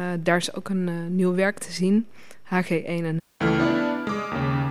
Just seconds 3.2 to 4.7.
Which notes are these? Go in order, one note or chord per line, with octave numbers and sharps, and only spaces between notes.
C#2 E3 A3 F6
B3 D4 E4 D5
G#3 D6
D#2 C#3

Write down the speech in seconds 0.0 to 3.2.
Daar is ook een nieuw werk te zien. HG1 en